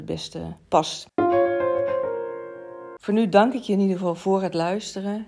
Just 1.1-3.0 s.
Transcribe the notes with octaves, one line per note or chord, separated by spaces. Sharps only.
F4
C#5
C#5
C5
C#5
C5
A#4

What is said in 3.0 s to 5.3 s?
Voor nu dank ik je in ieder geval voor het luisteren.